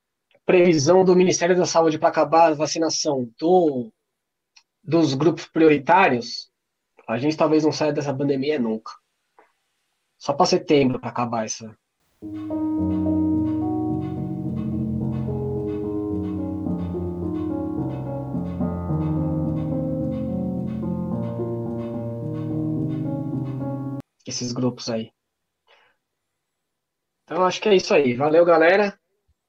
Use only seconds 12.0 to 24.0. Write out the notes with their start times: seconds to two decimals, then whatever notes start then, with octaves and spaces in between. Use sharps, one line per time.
12.22 G#2
12.50 D#4
12.78 F#2
13.06 D#4
13.33 A#2
13.61 F#4
13.89 F#1
14.17 F#1
14.44 F1
14.72 F1
15.00 C2
15.28 G#3
15.56 G#2
15.83 G#2
16.10 F#2
16.38 C#4
16.66 F2
16.94 F4
17.22 G#2
17.50 C#4
17.77 C2
18.06 C#4
18.34 F2
18.60 F2
18.89 D#2
19.17 C4
19.44 A#1
19.72 C4
20.00 F1
20.28 F#3
20.56 F1
20.82 F3
21.11 A#2
21.39 F4
21.66 A#2
21.94 A#2
22.22 G#1
22.50 G#1
22.77 C3
23.05 C#4
23.33 C3
23.60 C#4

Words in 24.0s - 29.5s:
esses grupos aí. Então acho que é isso aí. Valeu, galera.